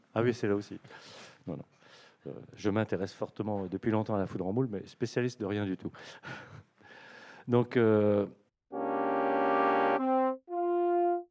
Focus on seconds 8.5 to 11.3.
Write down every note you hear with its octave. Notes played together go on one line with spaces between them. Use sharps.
C#2 A#3 C#4 D4 G4
C4
F4